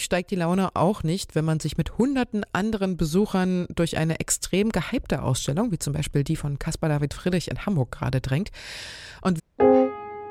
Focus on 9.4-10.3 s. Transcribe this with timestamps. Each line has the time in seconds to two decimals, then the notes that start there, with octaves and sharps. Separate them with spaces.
9.60 C4 G#4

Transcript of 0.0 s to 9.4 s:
steigt die Laune auch nicht, wenn man sich mit hunderten anderen Besuchern durch eine extrem gehypte Ausstellung, wie zum Beispiel die von Caspar David Friedrich in Hamburg gerade drängt, und